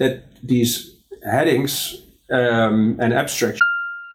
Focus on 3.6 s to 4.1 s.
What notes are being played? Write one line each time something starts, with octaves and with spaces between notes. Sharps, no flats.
F6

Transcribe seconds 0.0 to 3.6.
that these headings um, and abstracts